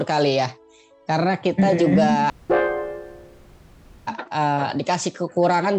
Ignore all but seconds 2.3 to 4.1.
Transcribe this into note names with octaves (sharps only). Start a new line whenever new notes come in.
F4 G#4 C5 D5 F#5